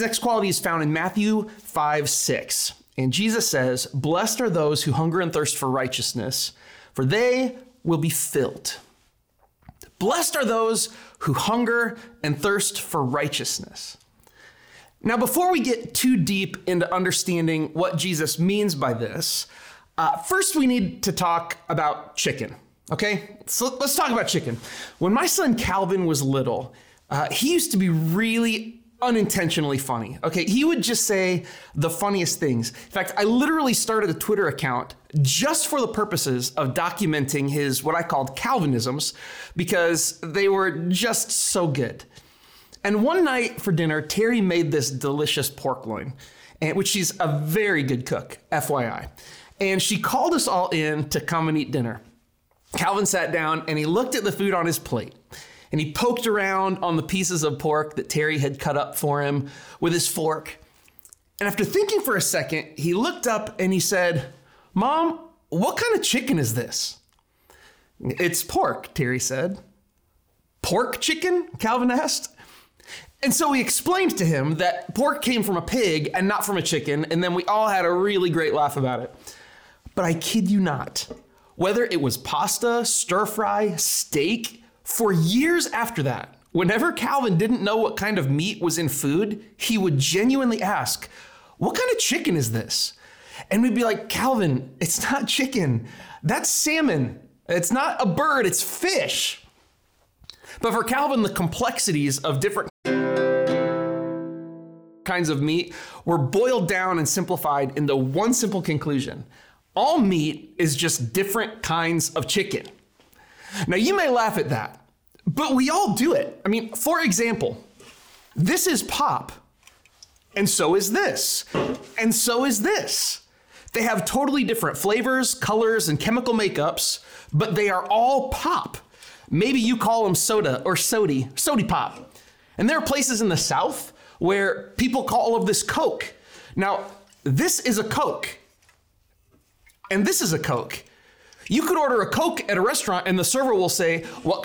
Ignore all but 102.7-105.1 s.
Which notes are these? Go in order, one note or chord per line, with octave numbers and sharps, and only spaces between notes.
C3 E3 G3 C4 C5
G4
E3 A3 C4 E4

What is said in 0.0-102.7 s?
next quality is found in Matthew 5 6. And Jesus says, Blessed are those who hunger and thirst for righteousness, for they will be filled. Blessed are those who hunger and thirst for righteousness. Now, before we get too deep into understanding what Jesus means by this, uh, first we need to talk about chicken. Okay, so let's talk about chicken. When my son Calvin was little, uh, he used to be really unintentionally funny. Okay, he would just say the funniest things. In fact, I literally started a Twitter account just for the purposes of documenting his what I called Calvinisms because they were just so good. And one night for dinner, Terry made this delicious pork loin, which she's a very good cook, FYI. And she called us all in to come and eat dinner. Calvin sat down and he looked at the food on his plate and he poked around on the pieces of pork that Terry had cut up for him with his fork. And after thinking for a second, he looked up and he said, Mom, what kind of chicken is this? It's pork, Terry said. Pork chicken? Calvin asked. And so we explained to him that pork came from a pig and not from a chicken, and then we all had a really great laugh about it. But I kid you not, whether it was pasta, stir fry, steak, for years after that, whenever Calvin didn't know what kind of meat was in food, he would genuinely ask, What kind of chicken is this? And we'd be like, Calvin, it's not chicken. That's salmon. It's not a bird, it's fish. But for Calvin, the complexities of different